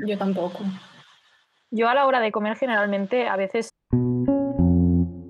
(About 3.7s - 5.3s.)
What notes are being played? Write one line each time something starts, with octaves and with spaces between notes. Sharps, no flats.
B2
C#4
F2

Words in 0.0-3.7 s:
no. Yo tampoco. Yo a la hora de comer generalmente a veces